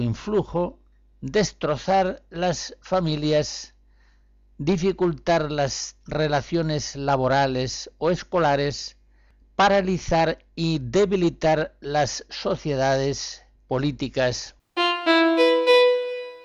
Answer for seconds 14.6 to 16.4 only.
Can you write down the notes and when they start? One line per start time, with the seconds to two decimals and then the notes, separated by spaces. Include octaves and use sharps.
14.77 F4
15.06 E4
15.37 B4
15.67 B4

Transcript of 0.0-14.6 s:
influjo, destrozar las familias, dificultar las relaciones laborales o escolares, paralizar y debilitar las sociedades políticas